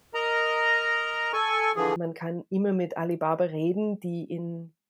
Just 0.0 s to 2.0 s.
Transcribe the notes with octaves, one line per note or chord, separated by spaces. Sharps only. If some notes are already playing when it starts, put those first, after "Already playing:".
A#4 D#5 A#5
A4 G#5 C#6
D3 E3 F3 G#4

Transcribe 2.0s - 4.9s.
Man kann immer mit Alibaba reden, die in,